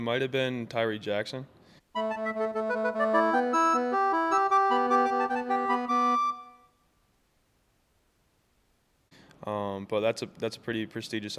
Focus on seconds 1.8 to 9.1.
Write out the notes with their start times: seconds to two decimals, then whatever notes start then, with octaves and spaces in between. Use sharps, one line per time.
1.95 A3 B5
2.10 A5
2.15 A3
2.25 E5
2.35 A3 A4
2.55 A3 A4
2.69 B4
2.74 A3
2.84 B4
2.94 A3 D5
3.13 E4 D5
3.33 B3 G5
3.53 E4 E6
3.73 B3
3.92 G4
4.12 E4
4.31 G4 E6
4.51 G4 D6
4.71 B3 B5
4.90 G4 D6
5.05 D6
5.10 B3
5.19 A5
5.29 B3 G5
5.35 A5
5.49 G4 G5
5.69 B3 B5
5.88 B3 D6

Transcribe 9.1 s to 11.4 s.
um, but that's a that's a pretty prestigious